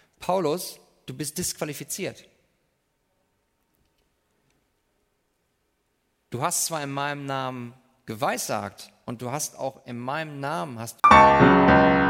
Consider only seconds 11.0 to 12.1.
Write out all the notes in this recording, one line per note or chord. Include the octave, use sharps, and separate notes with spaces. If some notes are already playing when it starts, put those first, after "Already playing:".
D6
C#2 A5 C#6
C#3 F#3
C#2